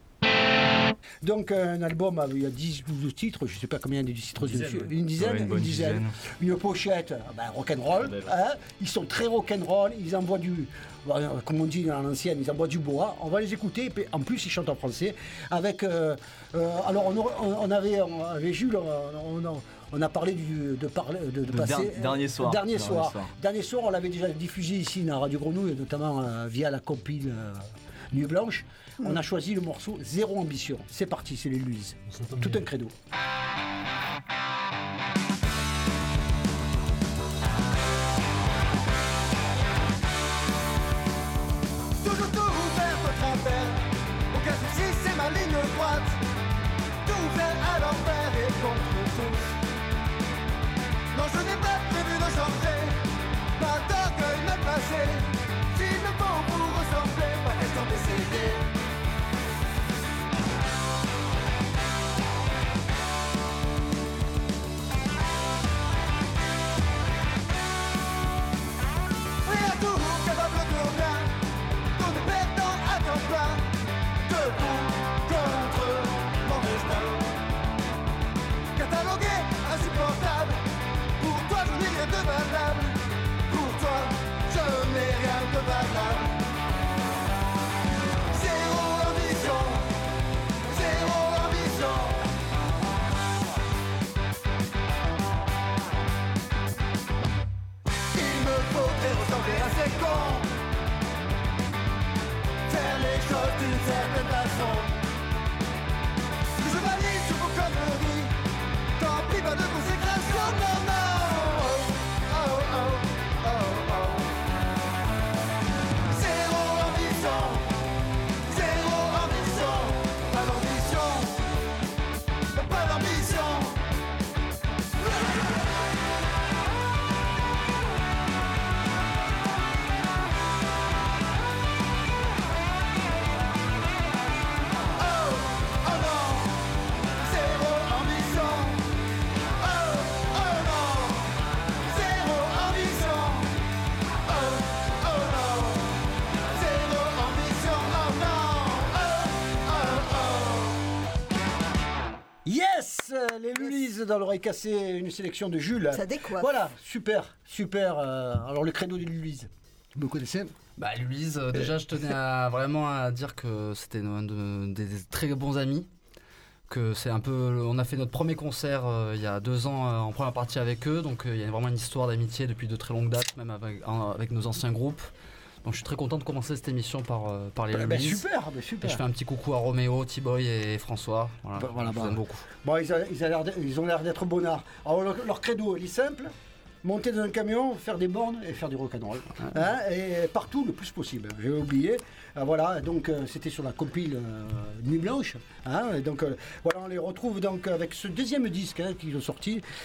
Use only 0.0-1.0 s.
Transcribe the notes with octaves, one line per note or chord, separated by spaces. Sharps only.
A3 C4